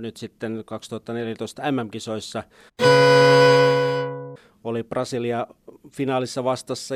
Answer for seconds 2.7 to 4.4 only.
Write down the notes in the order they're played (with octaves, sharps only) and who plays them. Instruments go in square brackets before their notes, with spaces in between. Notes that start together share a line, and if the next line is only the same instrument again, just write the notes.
[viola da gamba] C#3 B4